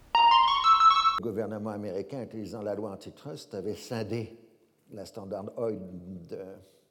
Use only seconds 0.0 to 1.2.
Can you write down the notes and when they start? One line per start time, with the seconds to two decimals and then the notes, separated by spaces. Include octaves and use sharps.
0.15 A#5
0.31 C6
0.48 C#6
0.64 E6
0.80 E6
0.91 C#6
0.96 E6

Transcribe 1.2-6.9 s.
gouvernement américain, utilisant la loi antitrust, avait scindé la Standard Oil